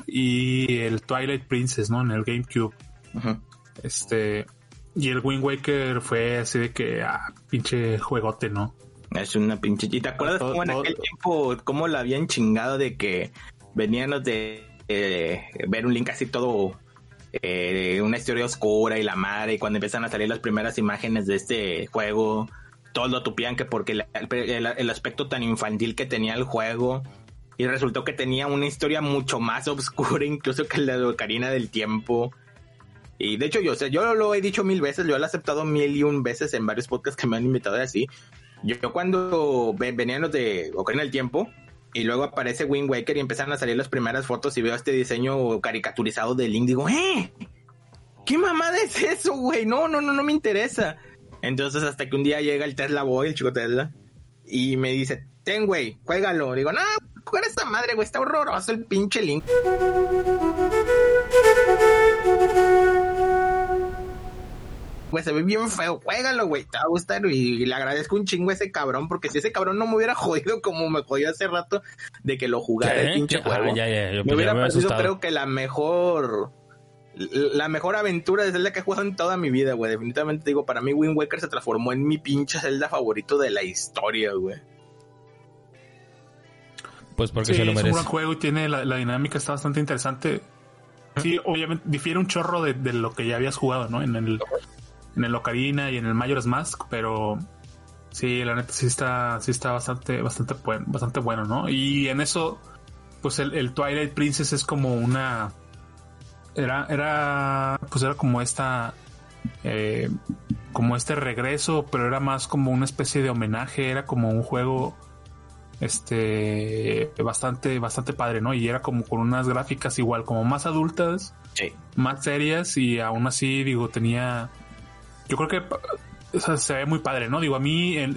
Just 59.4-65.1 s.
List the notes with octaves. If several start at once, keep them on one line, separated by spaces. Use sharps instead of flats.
B4
F#4
F#4
F#4
F#4
F#4
E4
F#4
A4
B4
B4
A4
B4
F#4
A4
F#4
F#4
A4
F#4
F#4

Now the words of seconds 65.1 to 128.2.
güey, se ve bien feo, juégalo, güey, te va a gustar. Y, le agradezco un chingo a ese cabrón, porque si ese cabrón no me hubiera jodido como me jodió hace rato de que lo jugara el pinche juego. Ah, ya, ya, yo- me hubiera me parecido, asustado. creo que la mejor la mejor aventura de Zelda que he jugado en toda mi vida, güey. Definitivamente digo, para mí Wind Waker se transformó en mi pinche Zelda favorito de la historia, güey. Pues porque Sí, se lo es un merece. buen juego y tiene la, la dinámica está bastante interesante. Sí, obviamente difiere un chorro de, de lo que ya habías jugado, ¿no? En el en el Ocarina y en el Majora's Mask, pero sí, la neta sí está sí está bastante bastante buen- bastante bueno, ¿no? Y en eso pues el, Twilight Princess es como una era era pues era como esta eh, como este regreso, pero era más como una especie de homenaje, era como un juego este bastante bastante padre, ¿no? Y era como con unas gráficas igual como más adultas, Sí. más serias y aún así digo tenía yo creo que o sea, se ve muy padre, ¿no? Digo, a mí en,